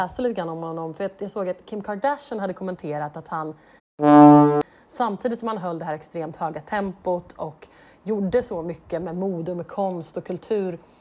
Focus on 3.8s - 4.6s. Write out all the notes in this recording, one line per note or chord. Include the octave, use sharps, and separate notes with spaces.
D3